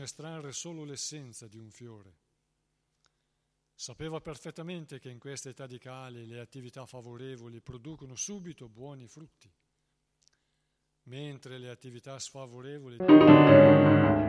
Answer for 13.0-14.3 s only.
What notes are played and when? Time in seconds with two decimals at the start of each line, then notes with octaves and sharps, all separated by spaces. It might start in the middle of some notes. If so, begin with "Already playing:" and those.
Already playing: F#3
13.08 D#3 D#4
13.21 D#4
13.27 D3 F#3 D4
13.47 G#2 C#4
13.65 D#3
13.85 G#2
14.03 D2